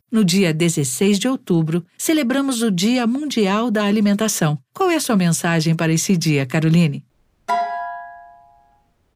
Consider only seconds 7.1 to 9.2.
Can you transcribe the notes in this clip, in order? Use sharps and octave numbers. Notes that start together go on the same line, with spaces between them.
F5 G#5 B5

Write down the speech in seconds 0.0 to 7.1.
No dia 16 de outubro, celebramos o Dia Mundial da Alimentação. Qual é a sua mensagem para esse dia, Caroline?